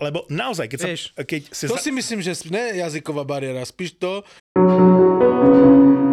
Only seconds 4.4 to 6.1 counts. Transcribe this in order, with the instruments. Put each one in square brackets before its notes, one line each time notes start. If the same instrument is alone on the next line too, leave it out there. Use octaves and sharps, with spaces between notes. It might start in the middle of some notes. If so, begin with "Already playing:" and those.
[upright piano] F#3
F#3
F#4
B3
C#3
C#3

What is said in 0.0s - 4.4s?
Lebo naozaj, keď, Vieš, keď si To za... si myslím, že ne jazyková bariéra, spíš to,